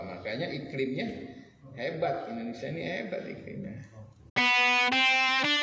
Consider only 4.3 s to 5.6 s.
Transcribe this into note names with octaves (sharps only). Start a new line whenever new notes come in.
B3
C4
D4